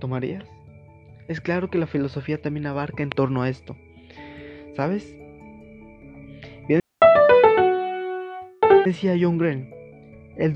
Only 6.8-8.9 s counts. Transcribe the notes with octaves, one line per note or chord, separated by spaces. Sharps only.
E5
D5
B4
A4
F#4
A4
G4